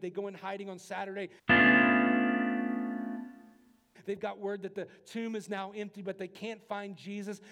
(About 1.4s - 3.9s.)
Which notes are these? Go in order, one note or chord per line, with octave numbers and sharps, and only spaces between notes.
A3 B3 C#4 D4 F4